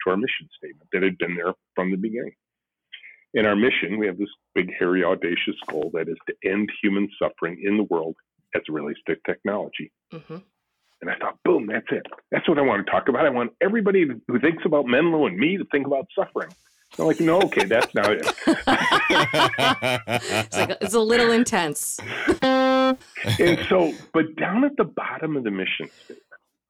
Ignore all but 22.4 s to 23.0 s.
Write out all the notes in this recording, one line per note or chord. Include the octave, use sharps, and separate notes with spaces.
C4